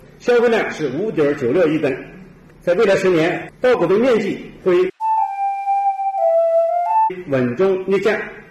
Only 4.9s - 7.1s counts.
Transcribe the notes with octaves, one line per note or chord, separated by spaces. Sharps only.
A5
G5
E5
F5
A5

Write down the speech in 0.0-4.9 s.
消费量是五点九六亿吨，在未来十年，稻谷的面积会